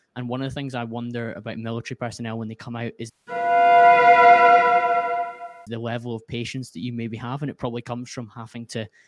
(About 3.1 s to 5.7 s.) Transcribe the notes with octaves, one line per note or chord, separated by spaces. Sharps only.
B4 F5